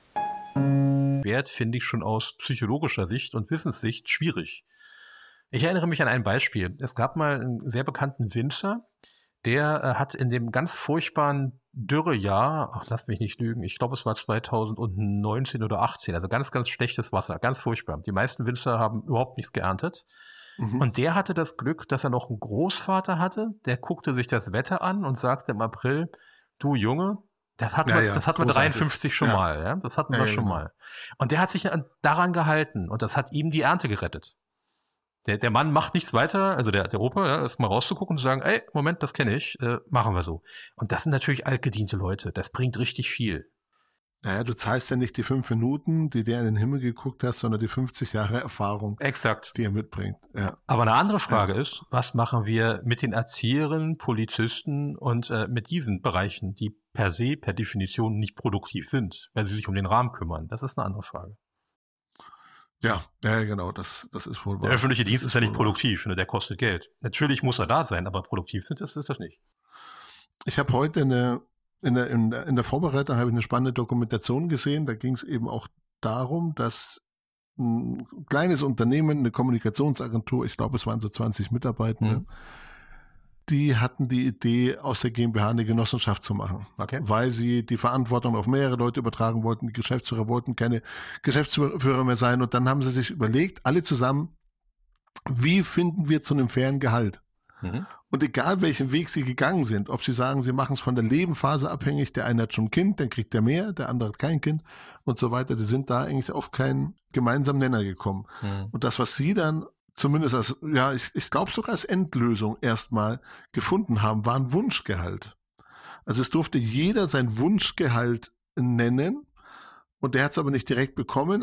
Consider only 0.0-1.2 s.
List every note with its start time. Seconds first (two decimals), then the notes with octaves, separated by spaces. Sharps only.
0.16 G#5
0.56 C#3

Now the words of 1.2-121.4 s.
wert, finde ich schon aus psychologischer Sicht und Wissenssicht schwierig. Ich erinnere mich an ein Beispiel. Es gab mal einen sehr bekannten Winzer, der äh, hat in dem ganz furchtbaren Dürrejahr, ach, lass mich nicht lügen, ich glaube, es war 2019 oder 18, also ganz, ganz schlechtes Wasser, ganz furchtbar. Die meisten Winzer haben überhaupt nichts geerntet. Mhm. Und der hatte das Glück, dass er noch einen Großvater hatte, der guckte sich das Wetter an und sagte im April, du Junge, das hatten ja, wir, ja, das hatten wir 53 schon ja. mal, ja, das hatten wir schon genau. mal. Und der hat sich daran gehalten und das hat ihm die Ernte gerettet. Der, der Mann macht nichts weiter, also der, der Opa, ja, ist mal rauszugucken und zu sagen, ey, Moment, das kenne ich, äh, machen wir so. Und das sind natürlich altgediente Leute, das bringt richtig viel. Naja, du zahlst ja nicht die fünf Minuten, die der in den Himmel geguckt hast, sondern die 50 Jahre Erfahrung, Exakt. die er mitbringt. Ja. Aber eine andere Frage ja. ist, was machen wir mit den Erzieherinnen, Polizisten und äh, mit diesen Bereichen, die per se, per Definition nicht produktiv sind, weil sie sich um den Rahmen kümmern? Das ist eine andere Frage. Ja, ja, genau, das, das ist wohl wahr. Der öffentliche Dienst ist, ist ja nicht produktiv, ne, der kostet Geld. Natürlich muss er da sein, aber produktiv sind das, ist das nicht. Ich habe heute eine in der, in der, in der Vorbereitung habe ich eine spannende Dokumentation gesehen. Da ging es eben auch darum, dass ein kleines Unternehmen, eine Kommunikationsagentur, ich glaube, es waren so 20 Mitarbeitende, mhm. Die hatten die Idee, aus der GmbH eine Genossenschaft zu machen. Okay. Weil sie die Verantwortung auf mehrere Leute übertragen wollten. Die Geschäftsführer wollten keine Geschäftsführer mehr sein. Und dann haben sie sich überlegt, alle zusammen, wie finden wir zu einem fairen Gehalt? Mhm. Und egal welchen Weg sie gegangen sind, ob sie sagen, sie machen es von der Lebenphase abhängig, der eine hat schon ein Kind, dann kriegt der mehr, der andere hat kein Kind und so weiter, die sind da eigentlich auf keinen gemeinsamen Nenner gekommen. Mhm. Und das, was sie dann zumindest als, ja, ich, ich glaube sogar als Endlösung erstmal gefunden haben, war ein Wunschgehalt. Also es durfte jeder sein Wunschgehalt nennen und der hat es aber nicht direkt bekommen.